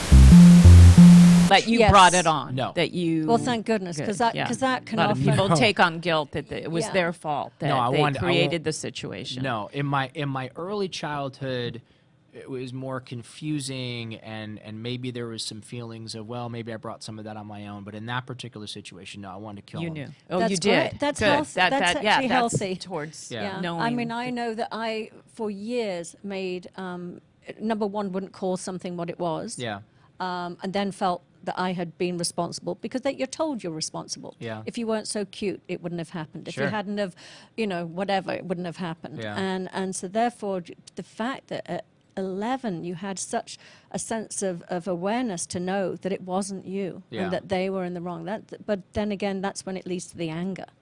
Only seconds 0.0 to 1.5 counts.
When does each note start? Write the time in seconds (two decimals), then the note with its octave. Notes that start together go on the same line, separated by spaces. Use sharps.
0.12 C2
0.32 F3
0.64 F2
0.98 F3